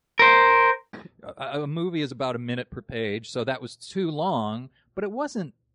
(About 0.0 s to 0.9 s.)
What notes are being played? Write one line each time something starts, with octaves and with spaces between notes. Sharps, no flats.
A#4 C5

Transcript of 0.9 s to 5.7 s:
a, a movie is about a minute per page. So that was too long, but it wasn't